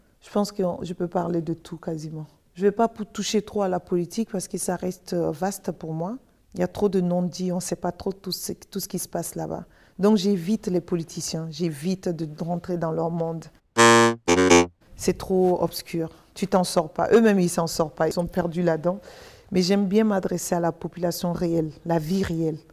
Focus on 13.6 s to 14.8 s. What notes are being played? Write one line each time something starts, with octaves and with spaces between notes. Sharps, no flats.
A#2
F2
F#2
F2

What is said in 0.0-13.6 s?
je pense que je peux parler de tout quasiment. Je ne vais pas toucher trop à la politique parce que ça reste euh, vaste pour moi. Il y a trop de non-dits, on ne sait pas trop tout ce, qui se passe là-bas. Donc j'évite les politiciens, j'évite de rentrer dans leur monde.